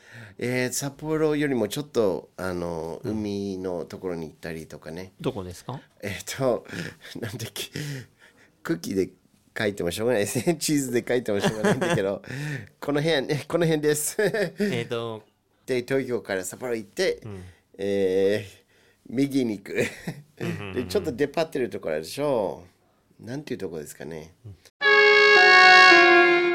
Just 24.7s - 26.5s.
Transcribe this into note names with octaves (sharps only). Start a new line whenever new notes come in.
G#4 C#5
F#4
F4